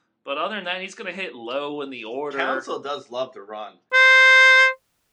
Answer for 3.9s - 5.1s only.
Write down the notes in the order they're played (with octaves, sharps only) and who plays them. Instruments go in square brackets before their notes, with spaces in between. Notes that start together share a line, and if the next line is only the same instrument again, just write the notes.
[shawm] C5